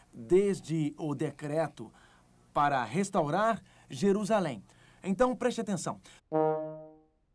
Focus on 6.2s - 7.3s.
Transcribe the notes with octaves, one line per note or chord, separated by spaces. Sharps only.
D#3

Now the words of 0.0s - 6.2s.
desde o decreto para restaurar Jerusalém. Então, preste atenção